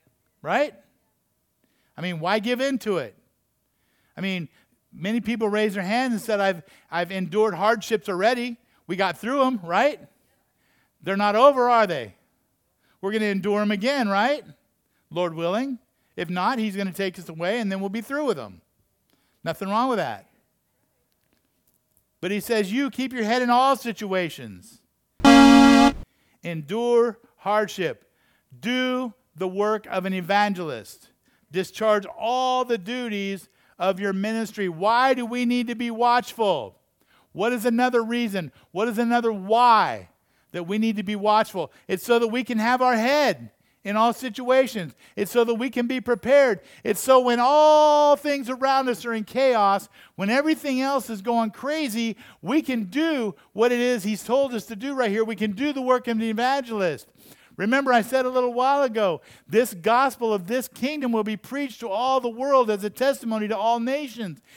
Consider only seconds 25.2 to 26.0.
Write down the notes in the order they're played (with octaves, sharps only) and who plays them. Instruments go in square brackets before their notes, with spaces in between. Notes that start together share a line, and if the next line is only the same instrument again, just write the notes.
[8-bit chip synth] A#3 C#4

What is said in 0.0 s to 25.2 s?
Right? I mean, why give in to it? I mean, many people raised their hands and said, I've, I've endured hardships already. We got through them, right? They're not over, are they? We're going to endure them again, right? Lord willing. If not, He's going to take us away and then we'll be through with them. Nothing wrong with that. But He says, You keep your head in all situations,